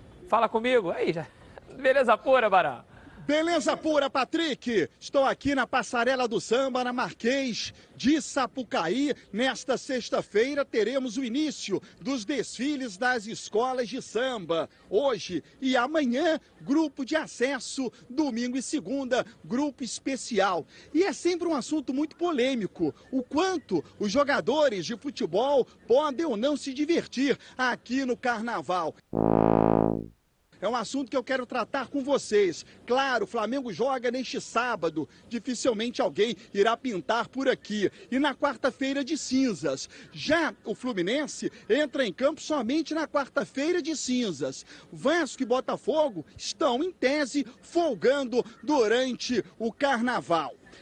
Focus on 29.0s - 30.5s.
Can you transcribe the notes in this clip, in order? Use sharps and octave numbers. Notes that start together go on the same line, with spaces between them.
A1